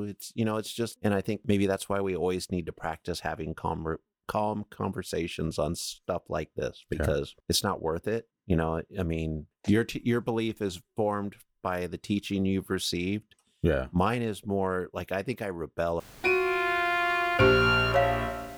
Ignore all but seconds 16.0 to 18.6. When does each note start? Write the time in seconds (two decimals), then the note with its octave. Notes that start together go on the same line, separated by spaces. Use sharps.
16.24 F4 F#4 D7 D#7
17.39 A#1 G4 C5 F6 D7
17.94 C#5 E5 F5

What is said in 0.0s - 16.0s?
It's you know, it's just and I think maybe that's why we always need to practice having calm calm conversations on stuff like this Yeah. because it's not worth it. You know, I mean, your t- your belief is formed by the teaching you've received. yeah. Mine is more like I think I rebel